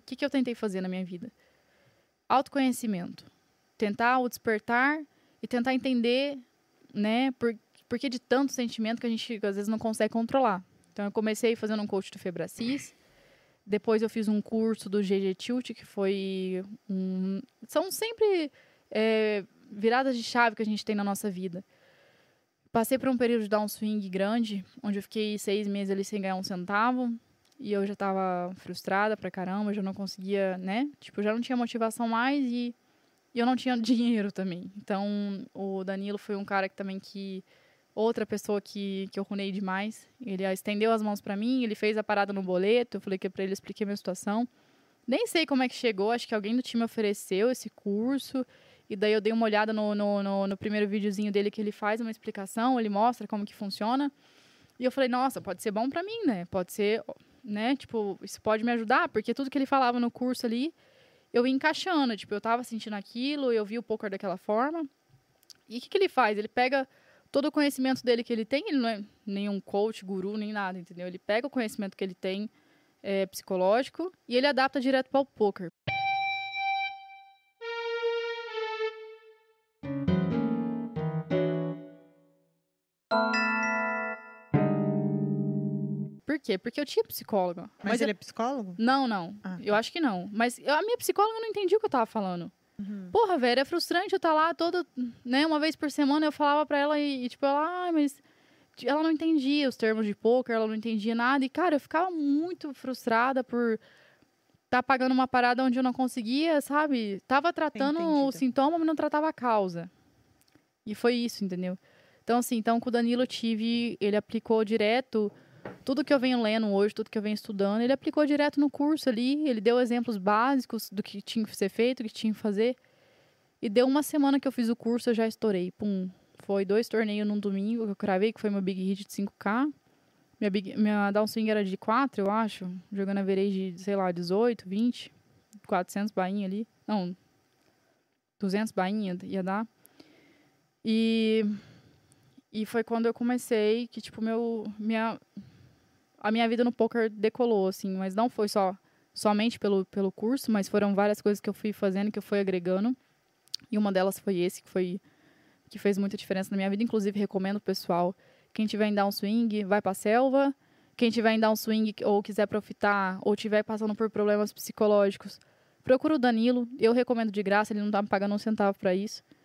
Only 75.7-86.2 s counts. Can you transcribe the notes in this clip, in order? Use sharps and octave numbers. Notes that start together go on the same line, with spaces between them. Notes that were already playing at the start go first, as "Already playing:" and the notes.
G5
A#4
A4
C#3 D4
E3 F#3 G#3 C#4 F#4 C5
A3 A#3 C#4 D#4 G#4
D#3 E3
E3 D4 F#4 C#5 D#5 E5
A3 B3 F6
A6 B6 E7
B6
D3 G3 G#3 D#4